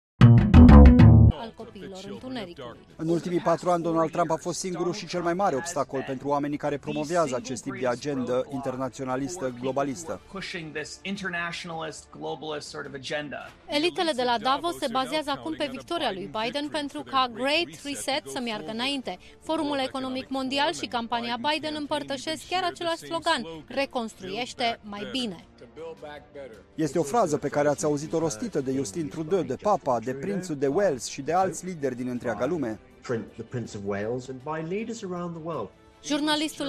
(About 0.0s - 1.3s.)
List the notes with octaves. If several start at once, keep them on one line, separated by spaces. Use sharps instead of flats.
A#2
F3 G#3
D#1 B3
C#2 A3
B3
D#2 A2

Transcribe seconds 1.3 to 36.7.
al copiilor întunericului. În ultimii patru ani, Donald Trump a fost singurul și cel mai mare obstacol pentru oamenii care promovează acest tip de agendă internaționalistă globalistă. Elitele de la Davos se bazează acum pe victoria lui Biden pentru ca Great Reset să meargă înainte. Forumul Economic Mondial și campania Biden împărtășesc folosesc chiar același slogan, reconstruiește mai bine. Este o frază pe care ați auzit-o rostită de Justin Trudeau, de Papa, de Prințul de Wales și de alți lideri din întreaga lume. Jurnalistul